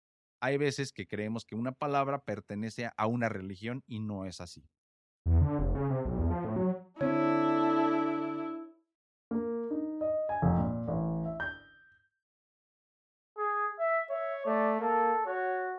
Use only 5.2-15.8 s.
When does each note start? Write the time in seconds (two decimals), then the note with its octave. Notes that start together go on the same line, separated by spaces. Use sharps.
5.26 E2
5.41 D3
5.59 F1
5.75 C#3
5.90 C3
6.05 B1
6.18 E2
6.30 F3
6.45 A2
6.56 F#3
7.01 D3 C4 D4 E4 A4 C#5
9.31 A#3
9.71 D#4
10.01 D#5
10.29 G#5
10.42 F1
10.58 A#2
10.88 A1
11.25 E5
11.40 G6
13.38 G#4
13.79 E5
14.10 C#5 E5
14.46 A3 D5
14.80 A#3 A4
15.26 F#4 C#5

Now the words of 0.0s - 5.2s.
hay veces que creemos que una palabra pertenece a una religión y no es así.